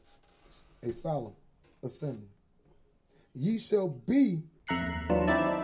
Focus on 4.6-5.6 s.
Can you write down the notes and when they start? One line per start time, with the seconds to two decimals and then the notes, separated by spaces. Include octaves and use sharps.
4.67 F2 E5 A#5 F#6 C7 C#7
4.82 D#2
5.09 D#2 E3 F#3 D4 F4 E7
5.27 C4 D#4 E4 D5 E5 A5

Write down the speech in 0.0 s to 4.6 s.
a solemn assembly. Ye shall be,